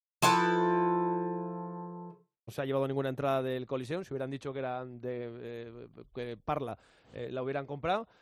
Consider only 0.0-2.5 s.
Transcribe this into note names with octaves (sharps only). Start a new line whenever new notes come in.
F3 E4 A4 B4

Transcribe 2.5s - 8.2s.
se ha llevado ninguna entrada del Coliseum. Si hubieran dicho que eran de eh, Parla, la hubieran comprado,